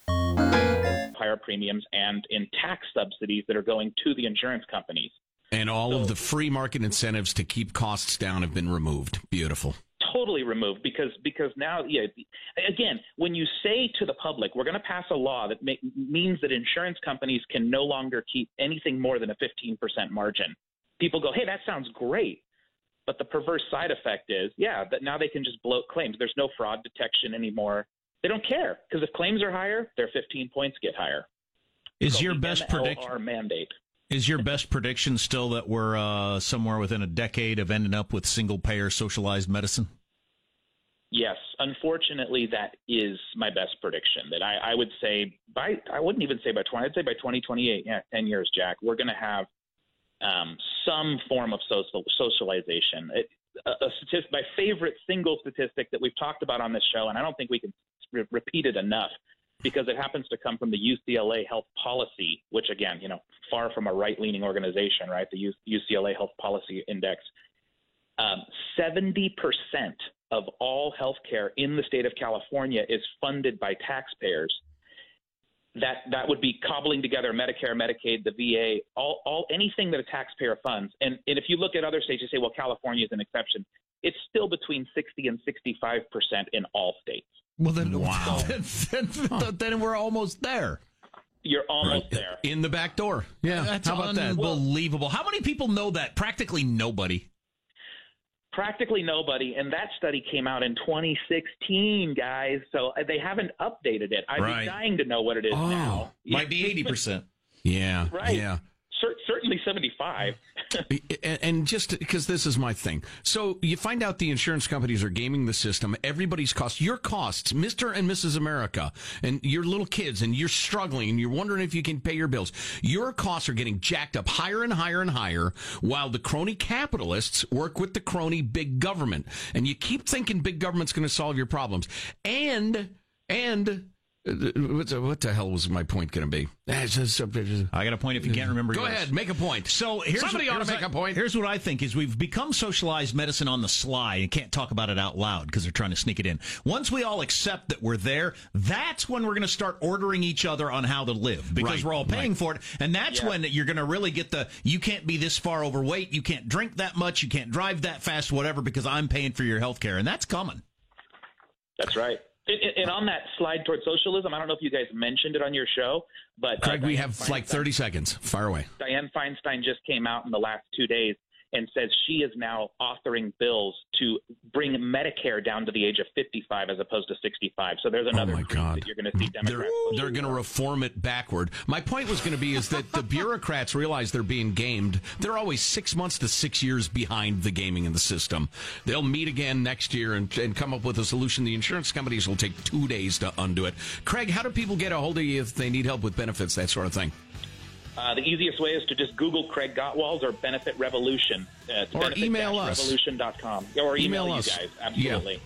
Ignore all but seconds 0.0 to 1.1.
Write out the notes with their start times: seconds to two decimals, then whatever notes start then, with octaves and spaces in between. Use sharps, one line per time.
0.08 F2 D#5 C#6
0.37 A#3 C#4 D#4 F4 F6 F#6
0.52 A1 A#4 B4 G#5 G6 C7
0.83 C#5 F5 A6